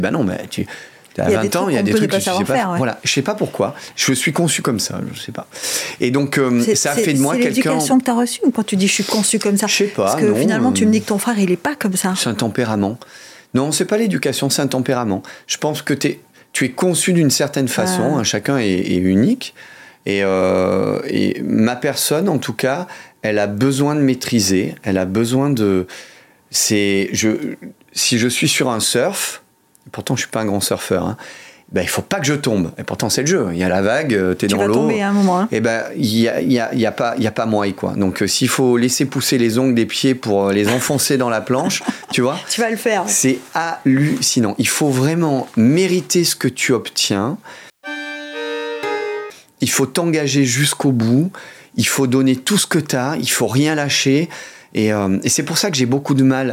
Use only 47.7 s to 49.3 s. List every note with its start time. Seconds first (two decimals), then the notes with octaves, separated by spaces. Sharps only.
47.85 D4 G5
48.34 D#4 A#4
48.83 D#4 G#4